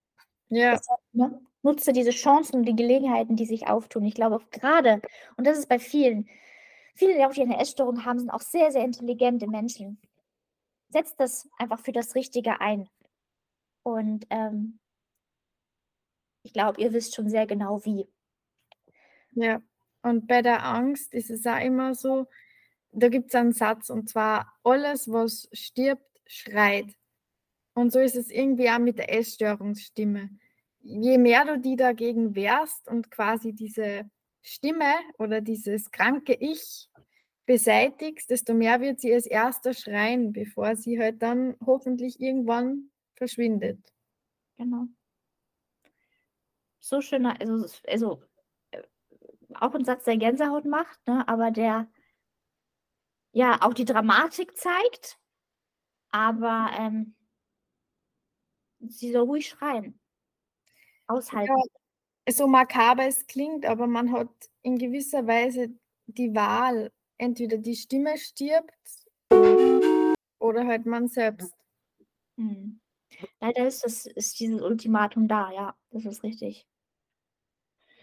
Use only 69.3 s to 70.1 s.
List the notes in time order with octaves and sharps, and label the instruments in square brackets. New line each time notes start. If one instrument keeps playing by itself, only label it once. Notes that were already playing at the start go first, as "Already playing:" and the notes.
[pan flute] G#3 [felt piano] F#4 A4
[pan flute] C4
D#4